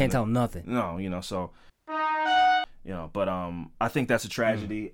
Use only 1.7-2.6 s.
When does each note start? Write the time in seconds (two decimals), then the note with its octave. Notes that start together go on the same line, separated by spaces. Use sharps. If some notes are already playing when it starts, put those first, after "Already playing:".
1.89 D#4
2.26 F#5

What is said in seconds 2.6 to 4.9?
you know, but um, I think that's a tragedy.